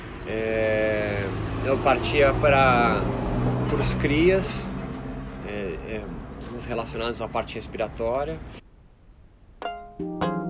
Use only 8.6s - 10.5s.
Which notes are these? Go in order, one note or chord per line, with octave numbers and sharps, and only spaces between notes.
G#3 F5
F3 D#4 G4
C#3 E3 F#3 G#4 C5 F5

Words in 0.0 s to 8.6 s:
é, eu partia para os crias relacionados à parte respiratória,